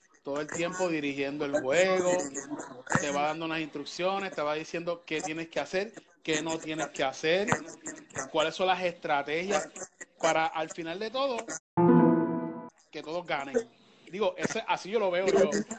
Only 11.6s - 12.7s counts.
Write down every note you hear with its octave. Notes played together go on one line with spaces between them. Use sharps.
F3
B3
E4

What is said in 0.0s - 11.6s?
todo el tiempo dirigiendo el juego, te va dando unas instrucciones, te va diciendo qué tienes que hacer, qué no tienes que hacer, cuáles son las estrategias para al final de todo